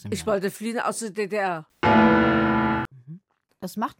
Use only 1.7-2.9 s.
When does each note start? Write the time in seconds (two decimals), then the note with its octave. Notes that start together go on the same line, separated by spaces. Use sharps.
1.83 F1 D#2 A2 E4 B4 F5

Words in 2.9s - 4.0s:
Mhm. Das macht